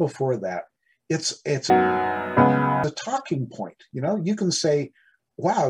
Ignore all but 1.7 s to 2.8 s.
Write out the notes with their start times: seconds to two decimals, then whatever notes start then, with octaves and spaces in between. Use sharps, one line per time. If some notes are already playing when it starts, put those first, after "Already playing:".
Already playing: F#2 F#3 B3 D#4 F#4
2.36 C#2 C#3 B3